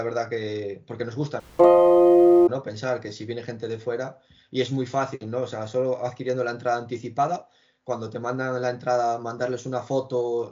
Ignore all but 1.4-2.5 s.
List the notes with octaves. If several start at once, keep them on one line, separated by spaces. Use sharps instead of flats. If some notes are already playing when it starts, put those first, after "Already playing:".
F3 D#5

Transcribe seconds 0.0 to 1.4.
verdad que, porque nos gusta,